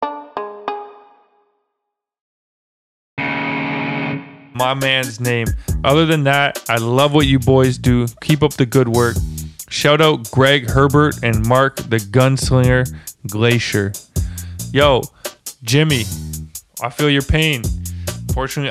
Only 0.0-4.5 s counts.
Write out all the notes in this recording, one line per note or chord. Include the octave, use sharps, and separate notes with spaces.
D4
G#3
G#4
D#2 C#3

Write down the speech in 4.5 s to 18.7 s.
my man's name. Other than that, I love what you boys do. Keep up the good work. Shout out Greg Herbert and Mark the Gunslinger Glacier. Yo, Jimmy, I feel your pain. Fortunately,